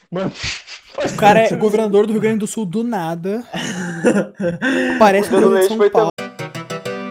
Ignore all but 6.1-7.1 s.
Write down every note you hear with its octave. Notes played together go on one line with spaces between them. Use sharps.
G3 B3
D#3 F#3
E3
E3 G3
G3 B3